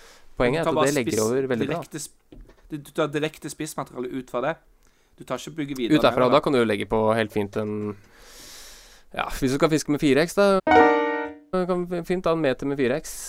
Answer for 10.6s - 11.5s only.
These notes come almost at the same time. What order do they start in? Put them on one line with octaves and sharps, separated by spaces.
D#4 F#5 A#4 D4